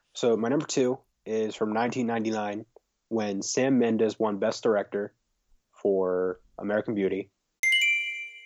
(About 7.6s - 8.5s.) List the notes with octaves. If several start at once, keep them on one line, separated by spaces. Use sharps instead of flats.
C7
F#7
D7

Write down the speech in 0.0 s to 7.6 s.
so my number two is from 1999 when Sam Mendes won Best Director for American Beauty,